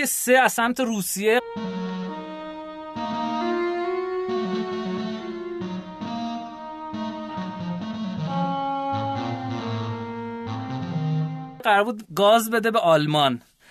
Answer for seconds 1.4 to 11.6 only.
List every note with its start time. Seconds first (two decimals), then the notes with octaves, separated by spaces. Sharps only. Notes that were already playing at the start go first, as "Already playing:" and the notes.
Already playing: A#4
1.57 A3
1.64 F#3
2.07 D#4
2.96 A#3 D#4
3.05 A3
3.13 A#3
3.41 F4
3.84 F#4
4.29 A#3
4.36 A3
4.45 F#3
4.52 A3
4.72 A3
4.86 F#3
4.98 A3
5.17 F4
5.61 F#3 D#4
6.01 A3
6.06 A#3
6.50 D#4
6.94 A3
7.37 F#3
7.60 F3
7.82 A3
7.94 A3
8.04 F#3
8.17 D#3
8.26 F3 C#4
8.93 A2
9.15 A#2 C4
9.49 A#2
9.58 A2 A#3
10.46 A2 C4
10.69 C3
10.82 F3
10.91 D#3 C4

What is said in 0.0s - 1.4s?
سه از سمت روسیه